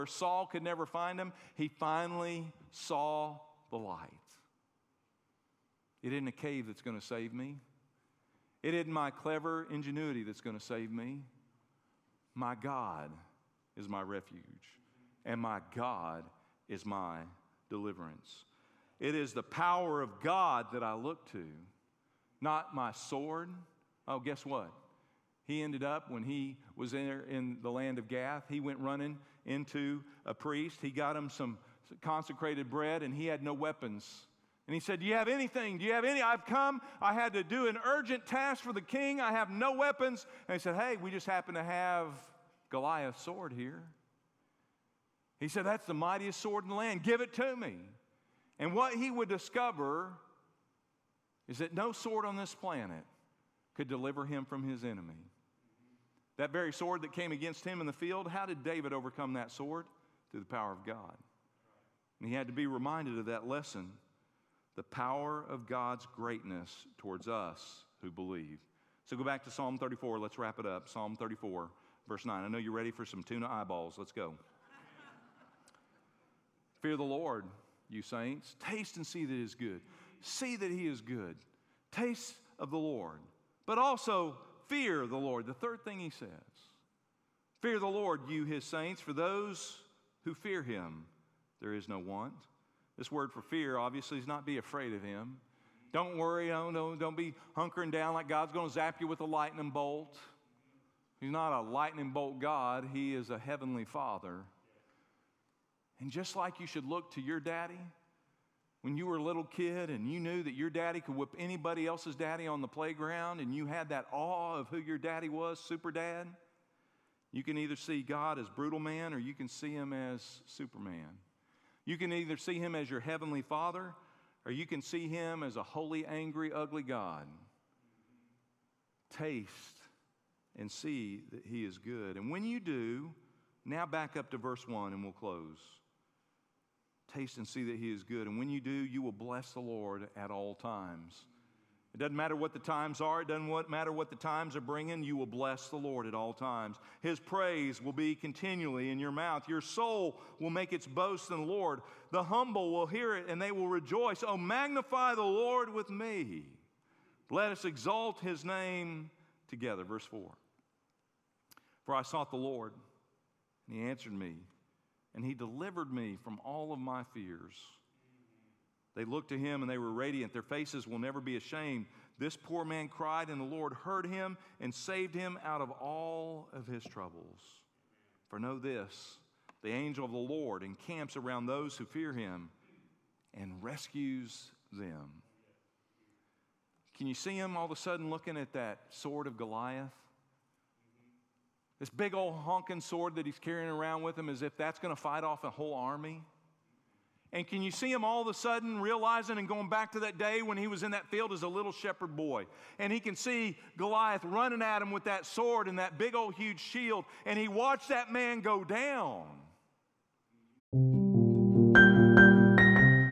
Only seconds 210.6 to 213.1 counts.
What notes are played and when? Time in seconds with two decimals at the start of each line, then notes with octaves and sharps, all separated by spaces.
210.73 C3
210.94 G3
211.14 A#2
211.35 G3
211.55 A#2
211.75 G3 G6
211.96 A#2
212.17 G3 G6
212.37 A#2
212.58 G3 A#6
212.76 C3 A#6